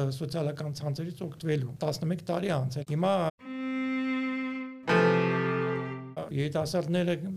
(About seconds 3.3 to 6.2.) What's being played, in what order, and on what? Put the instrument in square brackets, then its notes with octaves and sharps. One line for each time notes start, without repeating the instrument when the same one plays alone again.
[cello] C4
[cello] C3 G4 [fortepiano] E3 F3 A3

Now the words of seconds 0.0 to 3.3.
սոցիալական ցանցերից օգտվելու։ 11 տարի անց Հիմա